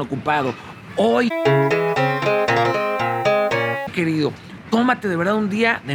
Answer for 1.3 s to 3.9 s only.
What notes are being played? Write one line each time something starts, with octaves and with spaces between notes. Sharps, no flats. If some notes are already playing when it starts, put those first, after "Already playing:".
Already playing: E4
C#3
E3 G#3
C#3 C4
E3
G#3
A#2 C4
A#3
C4
G#3
A#2
G#3
A#2 C#4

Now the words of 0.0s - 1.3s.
ocupado. Hoy,